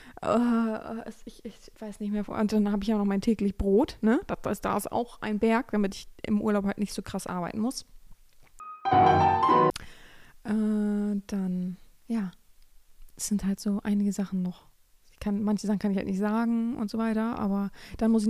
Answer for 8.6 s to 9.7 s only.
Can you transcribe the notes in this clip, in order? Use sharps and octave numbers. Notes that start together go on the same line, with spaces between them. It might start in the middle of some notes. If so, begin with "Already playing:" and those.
Already playing: D#6
G5
F#1 F#2 D#3 F#5
G5
A5
C6
D#3 F#3 B3 D#4 B5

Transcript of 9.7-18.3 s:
Äh, dann, ja, es sind halt so einige Sachen noch. Kann, manche Sachen kann ich halt nicht sagen und so weiter, aber dann muss ich